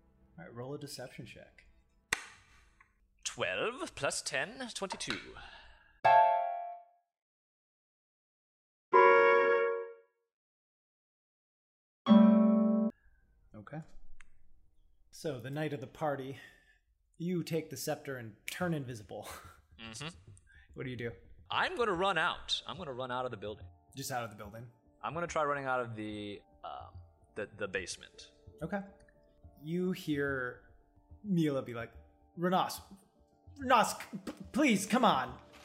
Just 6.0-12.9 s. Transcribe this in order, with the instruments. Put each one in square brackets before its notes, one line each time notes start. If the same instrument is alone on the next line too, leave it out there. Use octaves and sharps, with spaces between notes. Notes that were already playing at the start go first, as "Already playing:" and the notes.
[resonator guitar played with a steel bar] C#5 E5 F5 G5 A5
[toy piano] F#4 B5 C#6 [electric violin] A#4 C#5
[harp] G3 A3 C4 C#6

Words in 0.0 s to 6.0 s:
All right, roll a deception check. 12 plus 10, 22.